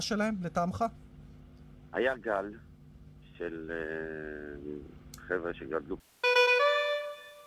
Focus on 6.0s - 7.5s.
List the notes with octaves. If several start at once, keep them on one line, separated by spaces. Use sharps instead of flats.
B4
B4
B4
D5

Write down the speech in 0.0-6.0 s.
שלהם, לטעמך? היה גל של חבר'ה שגדלו